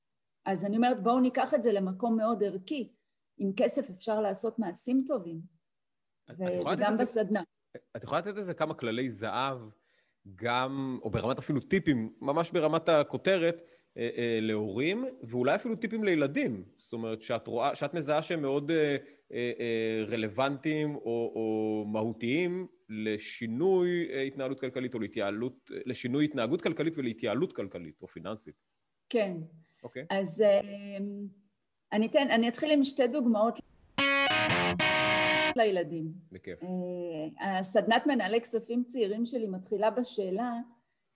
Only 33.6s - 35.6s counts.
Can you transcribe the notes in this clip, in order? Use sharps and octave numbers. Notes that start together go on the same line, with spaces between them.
C#4
D#4 F#5
B1 F2
D#4 F#4